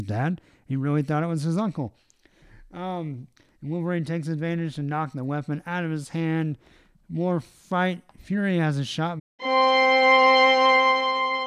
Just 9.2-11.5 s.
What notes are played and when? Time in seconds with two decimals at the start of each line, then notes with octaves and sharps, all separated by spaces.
9.45 C4 C6